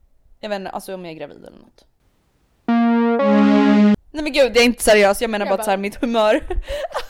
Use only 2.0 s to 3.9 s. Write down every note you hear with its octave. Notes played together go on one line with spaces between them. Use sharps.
A#3
G#3 C#4